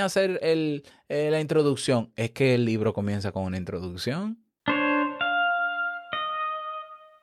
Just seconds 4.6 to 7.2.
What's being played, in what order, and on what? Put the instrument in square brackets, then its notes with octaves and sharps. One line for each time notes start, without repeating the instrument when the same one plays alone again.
[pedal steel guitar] D4 C5 C#5
F5
D#5